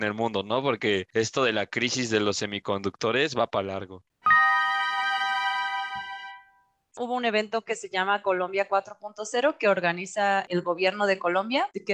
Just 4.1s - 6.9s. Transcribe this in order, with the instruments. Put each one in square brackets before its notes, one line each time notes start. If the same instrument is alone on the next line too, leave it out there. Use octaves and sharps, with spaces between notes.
[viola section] G5 B5 [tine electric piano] D#6 A#6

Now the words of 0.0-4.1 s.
el mundo, ¿no? Porque esto de la crisis de los semiconductores va para largo.